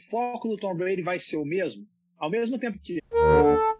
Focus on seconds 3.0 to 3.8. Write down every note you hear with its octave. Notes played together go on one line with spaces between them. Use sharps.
D#2 A#4
D3
D#2 A4